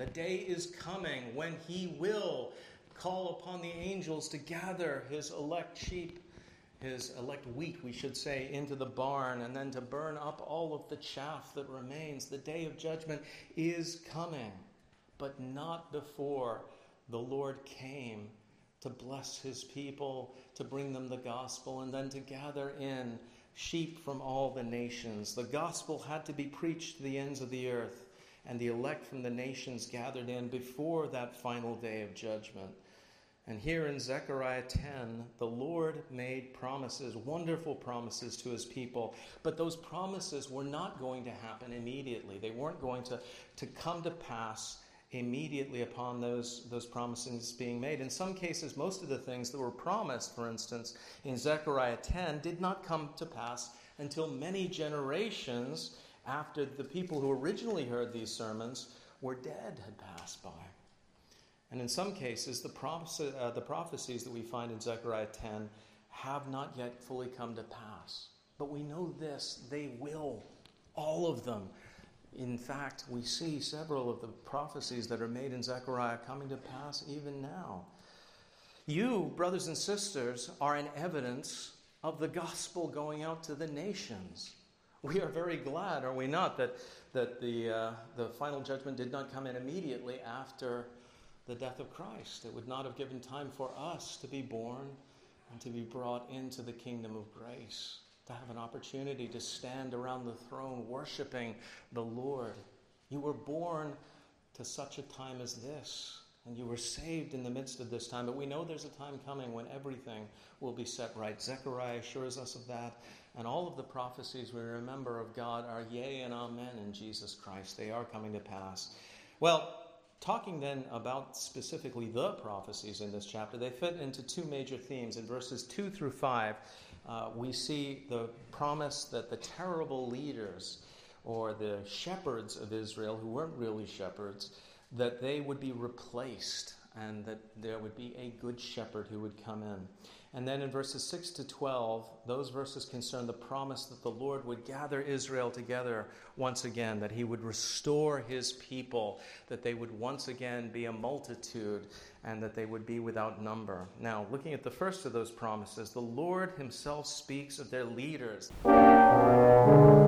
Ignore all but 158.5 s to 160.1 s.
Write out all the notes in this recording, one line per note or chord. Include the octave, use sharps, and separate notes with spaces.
A#3 C#4 D4 G4
B2
D3 G#3